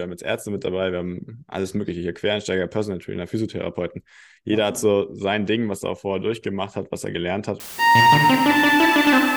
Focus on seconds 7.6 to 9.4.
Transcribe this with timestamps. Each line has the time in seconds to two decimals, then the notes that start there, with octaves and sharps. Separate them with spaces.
7.79 A#5
7.95 A#2
8.12 D3
8.29 C4
8.46 D4 A5
8.63 D4
8.80 E4
8.96 D4
9.07 D4
9.13 C4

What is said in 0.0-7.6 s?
Wir haben jetzt Ärzte mit dabei, wir haben alles Mögliche hier, Quereinsteiger, Personal Trainer, Physiotherapeuten. Jeder hat so sein Ding, was er auch vorher durchgemacht hat, was er gelernt hat